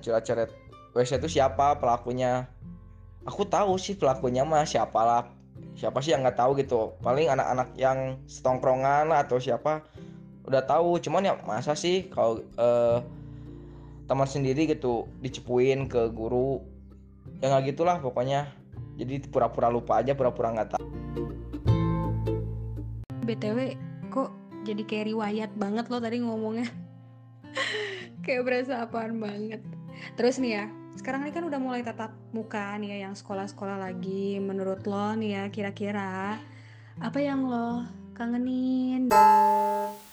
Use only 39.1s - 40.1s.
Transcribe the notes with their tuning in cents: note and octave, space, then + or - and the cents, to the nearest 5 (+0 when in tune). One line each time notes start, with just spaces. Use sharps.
G#3 -30 A4 -25